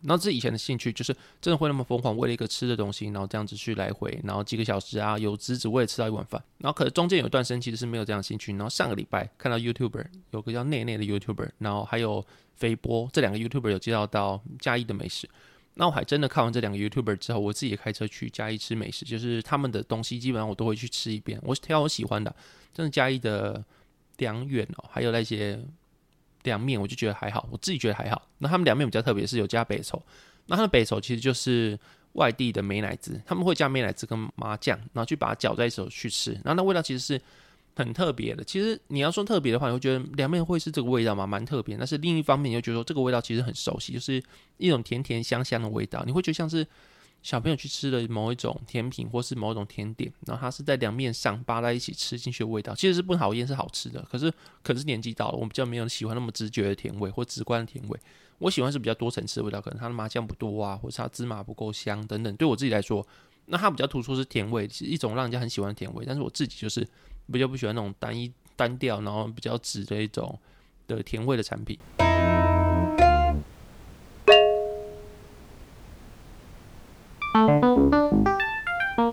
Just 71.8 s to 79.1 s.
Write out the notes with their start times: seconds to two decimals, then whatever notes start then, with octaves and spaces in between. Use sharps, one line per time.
71.99 F2 D#4 E4
72.98 D2 F4 F5
74.28 G#4 D#5 F5 F7
77.22 D6
77.35 A3
77.48 D3
77.62 B3
77.76 C#2
77.92 D4
78.12 G#1
78.26 G4
78.40 A5
78.67 F5
78.80 G5
78.98 A#3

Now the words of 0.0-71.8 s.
然后这是以前的兴趣，就是真的会那么疯狂，为了一个吃的东西，然后这样子去来回，然后几个小时啊，有资只为了吃到一碗饭。然后可是中间有一段时间其实是没有这样兴趣。然后上个礼拜看到 YouTuber 有个叫内内的 YouTuber，然后还有飞波这两个 YouTuber 有介绍到嘉义的美食。那我还真的看完这两个 YouTuber 之后，我自己也开车去嘉义吃美食，就是他们的东西基本上我都会去吃一遍。我挑我喜欢的，真的嘉义的凉面哦，还有那些凉面，我就觉得还好，我自己觉得还好。那他们凉面比较特别，是有加北丑。那他的北丑其实就是外地的美乃滋，他们会加美乃滋跟麻酱，然后去把它搅在一起去吃，然后那味道其实是。很特别的，其实你要说特别的话，你会觉得凉面会是这个味道吗？蛮特别。但是另一方面，你又觉得说这个味道其实很熟悉，就是一种甜甜香香的味道。你会觉得像是小朋友去吃的某一种甜品，或是某一种甜点，然后它是在凉面上扒在一起吃进去的味道，其实是不讨厌，是好吃的。可是可是年纪到了，我比较没有喜欢那么直觉的甜味或直观的甜味。我喜欢是比较多层次的味道，可能它的麻酱不多啊，或是它芝麻不够香等等。对我自己来说，那它比较突出是甜味，是一种让人家很喜欢的甜味。但是我自己就是。比较不喜欢那种单一单调，然后比较直的一种的甜味的产品。